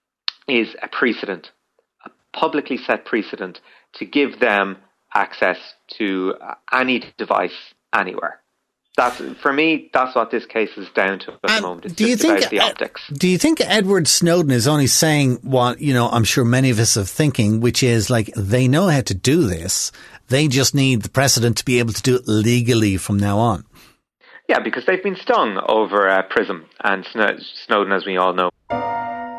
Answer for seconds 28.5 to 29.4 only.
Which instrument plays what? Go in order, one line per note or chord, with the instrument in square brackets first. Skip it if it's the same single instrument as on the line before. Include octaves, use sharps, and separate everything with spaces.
[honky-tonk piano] B3 D5 F5 [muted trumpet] A#5